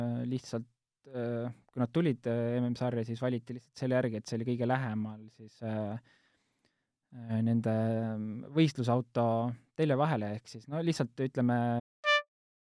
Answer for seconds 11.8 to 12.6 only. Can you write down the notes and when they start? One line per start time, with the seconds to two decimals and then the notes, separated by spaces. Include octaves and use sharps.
12.06 D5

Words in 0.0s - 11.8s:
lihtsalt Äh, kui nad tulid äh, MM-sarja, siis valiti lihtsalt selle järgi, et see oli kõige lähemal siis äh, nende võistlusauto telje vahele, ehk siis no lihtsalt ütleme,